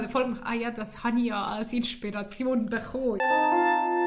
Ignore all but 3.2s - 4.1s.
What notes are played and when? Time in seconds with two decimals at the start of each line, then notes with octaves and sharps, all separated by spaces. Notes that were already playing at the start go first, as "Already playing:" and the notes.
Already playing: C4 A5
3.30 D#4
3.52 F4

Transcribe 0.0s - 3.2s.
eine Folge machen. Ah ja, das habe ich ja als Inspiration bekommen.